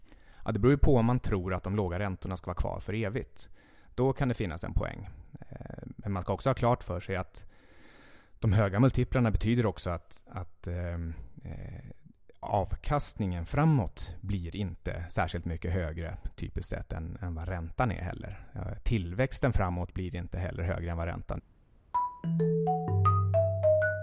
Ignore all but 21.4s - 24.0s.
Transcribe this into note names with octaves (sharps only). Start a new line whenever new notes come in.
B5
E3
A4
F#5
G2
D#6
E5
D#5
F#6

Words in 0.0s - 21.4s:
Ja, det beror ju på om man tror att de låga räntorna ska vara kvar för evigt. Då kan det finnas en poäng. Eh, men man ska också ha klart för sig att de höga multiplarna betyder också att, att eh, avkastningen framåt blir inte särskilt mycket högre typiskt sett än, än vad räntan är heller. Tillväxten framåt blir inte heller högre än vad räntan.